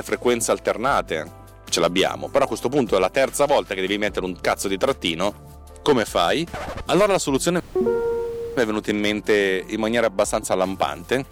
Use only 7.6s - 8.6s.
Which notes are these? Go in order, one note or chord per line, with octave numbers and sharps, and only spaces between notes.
F#4
A#3
A#4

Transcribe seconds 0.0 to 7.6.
frequenze alternate ce l'abbiamo, però a questo punto è la terza volta che devi mettere un cazzo di trattino come fai? Allora la soluzione